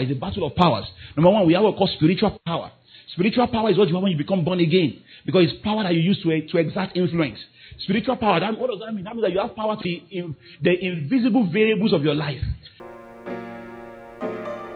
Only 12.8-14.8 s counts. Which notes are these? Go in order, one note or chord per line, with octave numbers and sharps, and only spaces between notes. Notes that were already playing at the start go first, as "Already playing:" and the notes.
Already playing: A#2 F#3 A#3 C5
A#2 F#3 A#3
A#2 F#3 A3 C4 D#5
D5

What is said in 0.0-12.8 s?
It's a battle of powers. Number one, we have what we call spiritual power. Spiritual power is what you have when you become born again. Because it's power that you use to, eh, to exert influence. Spiritual power, that, what does that mean? That means that you have power to the, the invisible variables of your life.